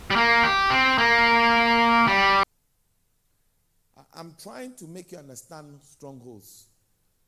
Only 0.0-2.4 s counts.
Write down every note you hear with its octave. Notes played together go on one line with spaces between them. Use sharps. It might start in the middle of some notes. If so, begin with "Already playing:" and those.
G3
A#3
G4
C4
A#3
G3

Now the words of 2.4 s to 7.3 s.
I'm trying to make you understand strongholds.